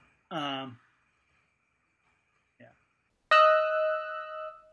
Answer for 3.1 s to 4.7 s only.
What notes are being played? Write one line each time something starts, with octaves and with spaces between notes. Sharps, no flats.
D#5 E6 F#6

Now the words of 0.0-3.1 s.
Um, Yeah.